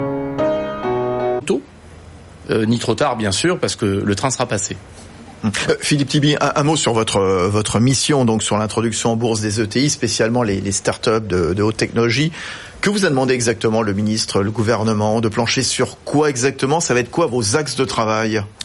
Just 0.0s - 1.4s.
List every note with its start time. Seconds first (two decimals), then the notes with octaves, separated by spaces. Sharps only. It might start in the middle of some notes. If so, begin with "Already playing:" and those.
Already playing: D#2 C#3 C#4
0.38 C#2 D#4
0.83 B2 F#4
1.20 F#4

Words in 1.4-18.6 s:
tôt, euh, ni trop tard bien sûr, parce que le train sera passé. Euh, Philippe Tibi, un, un mot sur votre euh, votre mission donc sur l'introduction en bourse des ETI, spécialement les, les startups de, de haute technologie. Que vous a demandé exactement le ministre, le gouvernement, de plancher sur quoi exactement? Ça va être quoi vos axes de travail?